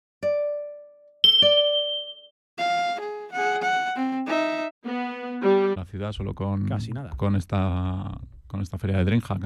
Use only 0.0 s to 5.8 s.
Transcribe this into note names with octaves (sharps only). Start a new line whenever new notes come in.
D5
A4 G7
D5
F5
G#4
G#4 F#5
F#5
C4
D#4 E5
B3
G3